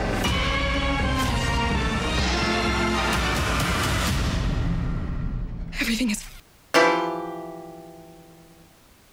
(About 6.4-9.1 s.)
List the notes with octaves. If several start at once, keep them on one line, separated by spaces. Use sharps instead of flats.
E3 F3 E4 G4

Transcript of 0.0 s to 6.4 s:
Everything is